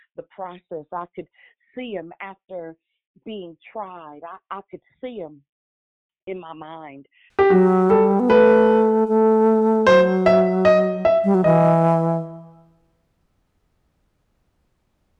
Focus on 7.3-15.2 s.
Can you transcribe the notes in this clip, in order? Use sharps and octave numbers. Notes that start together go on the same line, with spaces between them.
G4
F#3 F#4
G3 A4
B3
A3 B4
A3
F#3 C5
E5
D#5
E5
G3
F#3
E3 D#5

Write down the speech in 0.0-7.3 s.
the process. I could see him after being tried. I, I could see him in my mind